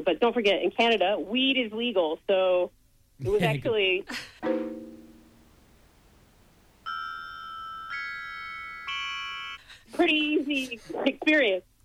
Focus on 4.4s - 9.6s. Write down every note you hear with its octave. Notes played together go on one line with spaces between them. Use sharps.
A#3 D#4 E4 G4 B4 C5
E6 F6 G6
F6 G#6 B6 C#7
C#6 C#7 D7 E7 F#7 G7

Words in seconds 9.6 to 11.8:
pretty easy experience.